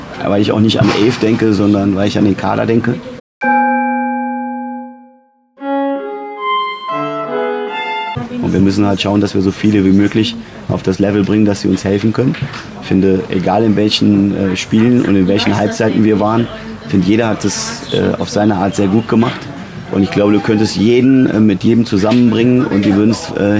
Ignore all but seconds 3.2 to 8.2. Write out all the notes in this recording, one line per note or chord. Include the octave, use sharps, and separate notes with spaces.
B3 C5 G#5 G6 D7
C#4
G#4
C6
D3 E5
B3 G#4
F5 A5